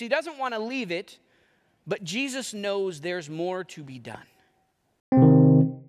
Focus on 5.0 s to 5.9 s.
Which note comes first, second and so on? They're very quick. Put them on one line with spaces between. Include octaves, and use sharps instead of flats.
C4 C3 D#3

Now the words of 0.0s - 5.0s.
He doesn't want to leave it, but Jesus knows there's more to be done.